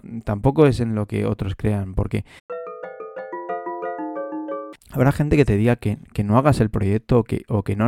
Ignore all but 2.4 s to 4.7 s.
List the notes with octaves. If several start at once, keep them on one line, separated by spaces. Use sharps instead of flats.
B4 E5
A4
C5 D#5 G5
A4
C5 D#5 G5
F4
A4 C5 F5
F4
A4 C5 F5
D#4
G#4 C#5
D#4
G#4 C#5